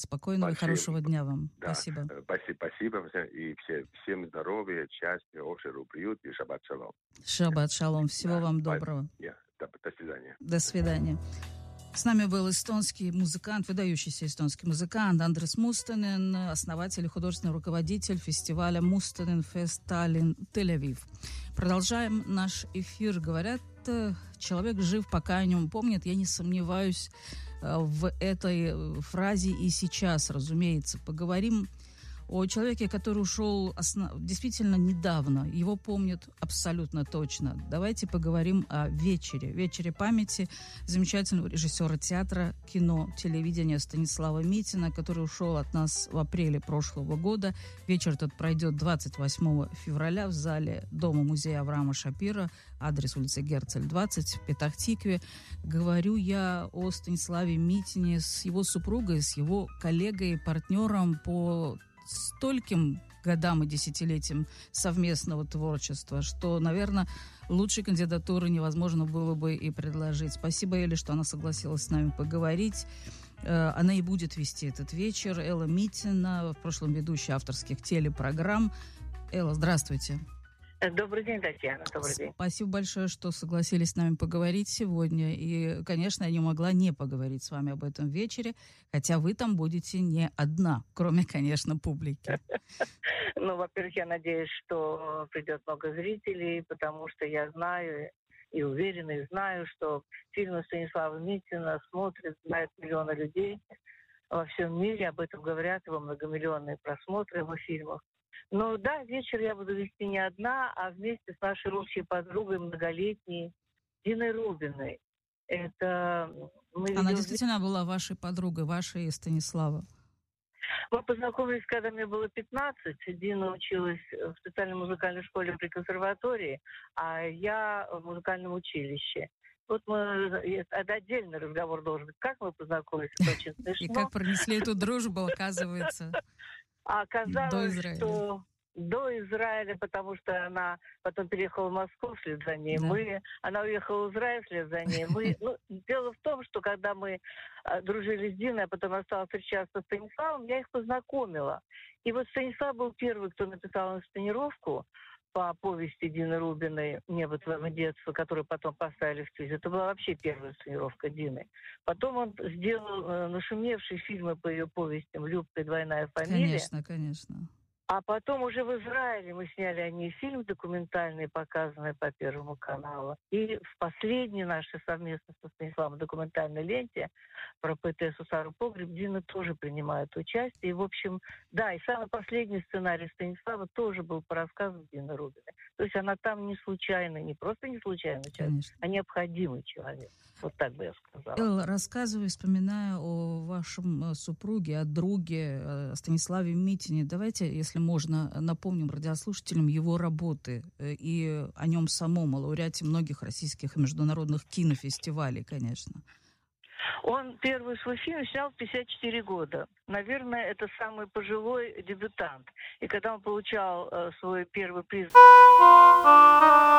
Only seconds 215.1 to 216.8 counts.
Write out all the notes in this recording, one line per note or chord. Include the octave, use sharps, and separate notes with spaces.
B4
F4
D4
D#4
D4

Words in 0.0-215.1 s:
Спокойного спасибо. и хорошего дня вам. Да. Спасибо. Спасибо. Спасибо. И все, всем здоровья, счастья, общего приют и шаббат шалом. Шаббат шалом. Всего да. вам доброго. Yeah. До свидания. До свидания. С нами был эстонский музыкант, выдающийся эстонский музыкант Андрес Мустенен, основатель и художественный руководитель фестиваля Мустенен Фест Таллин Тель-Авив. Продолжаем наш эфир. Говорят, человек жив, пока о нем помнит. Я не сомневаюсь э, в этой фразе и сейчас, разумеется. Поговорим о человеке, который ушел основ... действительно недавно. Его помнят абсолютно точно. Давайте поговорим о вечере. Вечере памяти замечательного режиссера театра, кино, телевидения Станислава Митина, который ушел от нас в апреле прошлого года. Вечер этот пройдет 28 февраля в зале Дома музея Авраама Шапира, адрес улицы Герцель, 20, в Петахтикве. Говорю я о Станиславе Митине с его супругой, с его коллегой, партнером по стольким годам и десятилетиям совместного творчества, что, наверное, лучшей кандидатуры невозможно было бы и предложить. Спасибо Эле, что она согласилась с нами поговорить. Э, она и будет вести этот вечер. Элла Митина, в прошлом ведущая авторских телепрограмм. Элла, здравствуйте. Добрый день, Татьяна. Добрый день. Спасибо большое, что согласились с нами поговорить сегодня. И, конечно, я не могла не поговорить с вами об этом вечере, хотя вы там будете не одна, кроме, конечно, публики. Ну, во-первых, я надеюсь, что придет много зрителей, потому что я знаю и уверена, и знаю, что фильмы Станислава Митина смотрят, знают миллионы людей во всем мире, об этом говорят его многомиллионные просмотры его фильмов. Но да, вечер я буду вести не одна, а вместе с нашей общей подругой многолетней Диной Рубиной. Это мы Она ведем... действительно была вашей подругой, вашей Станислава. Мы познакомились, когда мне было 15. Дина училась в специальной музыкальной школе при консерватории, а я в музыкальном училище. Вот мы, это отдельный разговор должен быть. Как мы познакомились, это очень смешно. И как пронесли эту дружбу, оказывается. А оказалось, до что до Израиля, потому что она потом переехала в Москву вслед за ней. Да. Мы, она уехала в Израиль вслед за ней. Мы, ну, дело в том, что когда мы а, дружили с Диной, а потом я стала встречаться с Станиславом, я их познакомила. И вот Станислав был первый, кто написал инсценировку по повести Дины Рубиной «Небо твоего детства», которую потом поставили в ТВ. Это была вообще первая сценировка Дины. Потом он сделал э, нашумевшие фильмы по ее повестям «Любка и двойная фамилия». Конечно, конечно. А потом уже в Израиле мы сняли о ней фильм документальный, показанный по Первому каналу. И в последней нашей совместной со Станиславом документальной ленте про поэтессу Сару Погреб Дина тоже принимает участие. И, в общем, да, и самый последний сценарий Станислава тоже был по рассказу Дины Рубиной. То есть она там не случайно, не просто не случайный человек, Конечно. а необходимый человек. Вот так бы я сказала. Элла, рассказывая, вспоминая о вашем э, супруге, о друге, о Станиславе Митине, давайте, если если можно, напомним радиослушателям его работы э, и о нем самом, о лауреате многих российских и международных кинофестивалей, конечно. Он первый свой фильм снял в 54 года. Наверное, это самый пожилой дебютант. И когда он получал э, свой первый приз